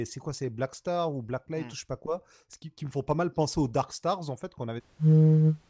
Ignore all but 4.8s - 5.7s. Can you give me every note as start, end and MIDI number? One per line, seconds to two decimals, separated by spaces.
5.00 5.48 51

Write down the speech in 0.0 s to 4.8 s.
C'est quoi C'est Black Star ou Black Light Mm. ou je sais pas quoi. Ce qui, qui me font pas mal penser aux Dark Stars, en fait, qu'on avait